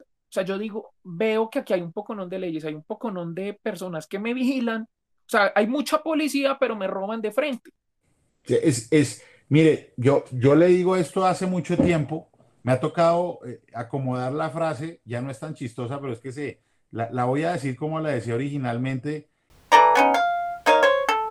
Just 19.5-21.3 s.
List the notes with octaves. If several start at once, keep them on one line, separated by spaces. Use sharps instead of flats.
E3 A4 D5 A#5
B3 C#4 D#4
F5
A#3 D#4 C#5 F5
C5 C#5
A4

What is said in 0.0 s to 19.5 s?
O sea, yo digo, veo que aquí hay un poco de leyes, hay un poco de personas que me vigilan. O sea, hay mucha policía, pero me roban de frente. Es, es mire, yo, yo le digo esto hace mucho tiempo. Me ha tocado eh, acomodar la frase, ya no es tan chistosa, pero es que se, la, voy a decir como la decía originalmente.